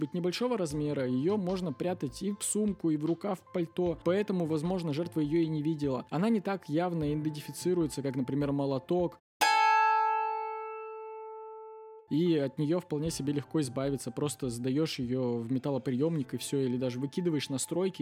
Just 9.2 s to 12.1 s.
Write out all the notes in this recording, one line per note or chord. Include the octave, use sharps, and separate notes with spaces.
A4 G#5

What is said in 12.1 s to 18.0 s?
и от нее вполне себе легко избавиться. Просто сдаешь ее в металлоприемник и все, или даже выкидываешь настройки,